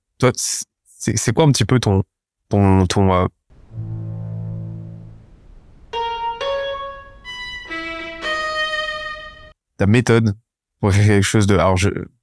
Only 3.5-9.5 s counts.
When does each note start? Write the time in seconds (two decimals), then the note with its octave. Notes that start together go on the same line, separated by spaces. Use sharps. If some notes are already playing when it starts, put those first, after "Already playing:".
3.69 A1 A2
5.93 A#4
6.41 C#5
7.26 B5
7.68 E4
8.22 D#5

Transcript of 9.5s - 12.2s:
ta méthode pour faire quelque chose de alors je